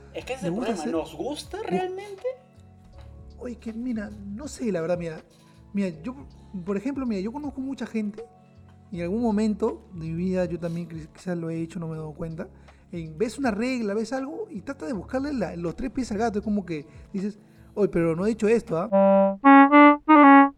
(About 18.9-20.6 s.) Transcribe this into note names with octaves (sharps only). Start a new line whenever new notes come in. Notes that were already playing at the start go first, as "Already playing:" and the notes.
G3
C#4
D4
D#4
D4
C#4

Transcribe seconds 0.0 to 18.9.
Es que ese es el problema, ¿nos gusta realmente? Oye, que mira, no sé, la verdad, mira Mira, yo, por ejemplo, mira, yo conozco mucha gente y en algún momento de mi vida yo también quizás lo he hecho, no me he dado cuenta. ves una regla, ves algo y trata de buscarle los tres pies al gato. Es como que dices, oye, pero no he dicho esto, ¿ah?